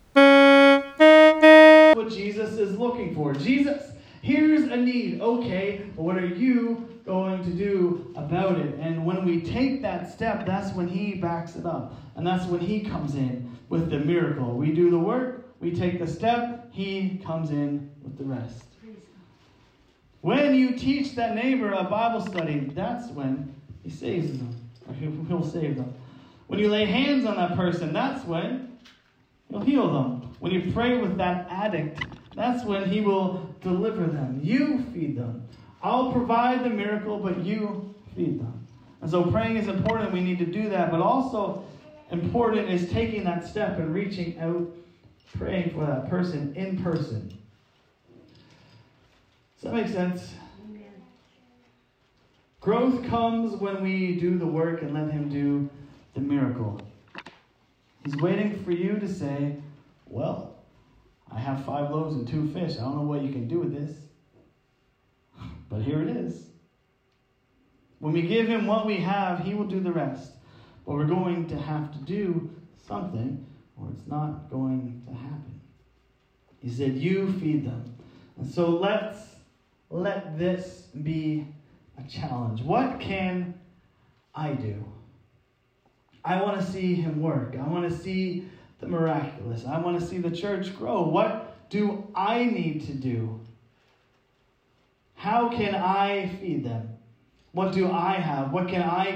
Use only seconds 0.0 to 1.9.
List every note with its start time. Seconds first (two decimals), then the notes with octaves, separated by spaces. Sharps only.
0.16 C#4
1.00 D#4
1.42 D#4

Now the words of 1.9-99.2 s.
what Jesus is looking for. Jesus, here's a need. Okay, but what are you going to do about it? And when we take that step, that's when He backs it up. And that's when He comes in with the miracle. We do the work, we take the step, He comes in with the rest. When you teach that neighbor a Bible study, that's when he saves them. He'll save them. When you lay hands on that person, that's when he'll heal them. When you pray with that addict, that's when he will deliver them. You feed them. I'll provide the miracle, but you feed them. And so praying is important. We need to do that. But also important is taking that step and reaching out, praying for that person in person. Does that make sense? Growth comes when we do the work and let Him do the miracle. He's waiting for you to say, Well, I have five loaves and two fish. I don't know what you can do with this. But here it is. When we give Him what we have, He will do the rest. But we're going to have to do something, or it's not going to happen. He said, You feed them. And so let's let this be a challenge. What can I do? I want to see him work. I want to see the miraculous. I want to see the church grow. What do I need to do? How can I feed them? What do I have? What can I